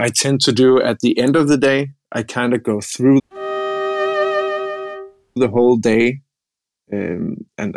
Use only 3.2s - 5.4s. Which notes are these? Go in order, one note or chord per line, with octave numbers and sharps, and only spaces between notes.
G4 D#5